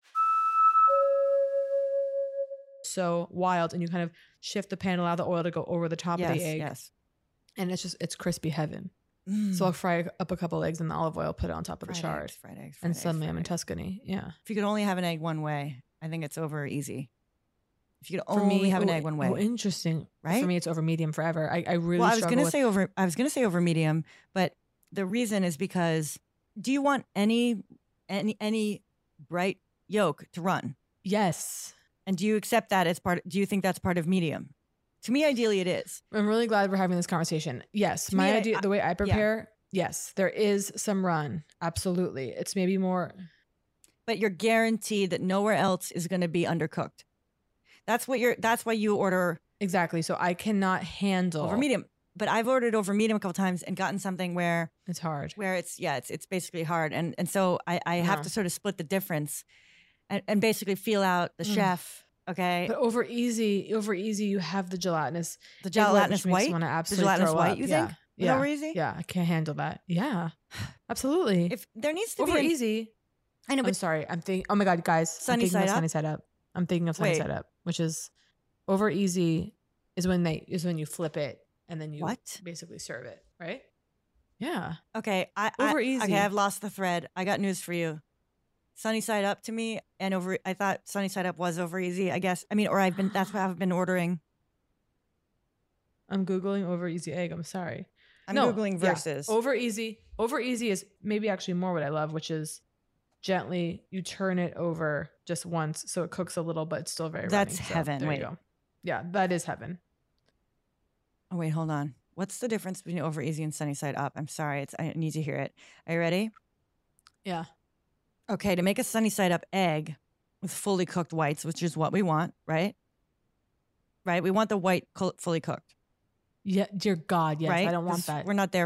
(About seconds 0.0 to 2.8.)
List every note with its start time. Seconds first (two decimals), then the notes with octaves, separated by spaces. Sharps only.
0.15 E6
0.89 C#5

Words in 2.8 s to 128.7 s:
so wild, and you kind of shift the pan, allow the oil to go over the top of the egg. yes. and it's just it's crispy heaven. Mm. So I'll fry up a couple eggs in the olive oil, put it on top of the Fried chard, eggs, fried eggs, fried and eggs, suddenly fried I'm in. Tuscany. Yeah, If you could only have an egg one way, I think it's over easy. If you could for only me, have an oh, egg one way, Oh, interesting. Right? For me, it's over medium forever. I, I really. well, I was gonna with- say over. I was gonna say over medium, but the reason is because do you want any any any bright yolk to run? Yes. And do you accept that as part? Do you think that's part of medium? To me, ideally, it is. I'm really glad we're having this conversation. Yes, To my me, I- idea, the way I yeah. prepare. Yes, there is some run. Absolutely, it's maybe more. But you're guaranteed that nowhere else is going to be undercooked. That's what you're. That's why you order exactly. So I cannot handle over medium. But I've ordered over medium a couple times and gotten something where it's hard. Where it's yeah, it's it's basically hard, and and so I I have to sort of split the difference, and and basically feel out the Mm. chef. Okay, But over easy, over easy, you have the gelatinous, The gelatinous white? you wanna The gelatinous white, up. you yeah. think? Yeah. over easy? Yeah, I can't handle that. Yeah, absolutely. If there needs to over be easy. I know, I'm sorry. I'm thinking. Oh my god, guys! Sunny I'm side of up? sunny side up. I'm thinking of sunny Wait. side up, which is over easy. Is when they is when you flip it and then you What? basically serve it, right? Yeah. okay, I Over I, easy. Okay, I've lost the thread. I got news for you. Sunny side up to me, and over. I thought sunny side up was over easy. I guess. I mean, or I've been. That's what I've been ordering. I'm googling over easy egg. I'm sorry. I'm Googling yeah. versus. over easy. Over easy is maybe actually more what I love, which is gently you turn it over just once so it cooks a little, but it's still very. That's runny. So heaven. there you Wait. go. Yeah, that is heaven. Oh wait, hold on. What's the difference between over easy and sunny side up? I'm sorry. It's I need to hear it. Are you ready? Yeah. Okay, to make a sunny side up egg with fully cooked whites, which is what we want, right? Right? We want the white fully cooked. Yeah, dear God, yes. right? I don't want that. We're not there